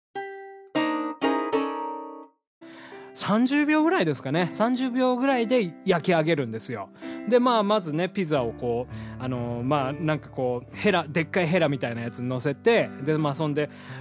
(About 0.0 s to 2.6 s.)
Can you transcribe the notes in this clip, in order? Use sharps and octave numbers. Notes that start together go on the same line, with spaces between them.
G4
A#3 D4 D#4 C5
C#4 D#4 E4 G#4 A#4 C5
C#4 D#4 A4 A#4 C#5 D5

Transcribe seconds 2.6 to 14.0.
30秒ぐらいですかね。30秒ぐらいで焼き上げるんですよ。で、まあ、まずね、ピザをこう、あのーまあ、なんかこう、ヘラ、でっかいヘラみたいなやつに乗せて、で、まあ、そんで、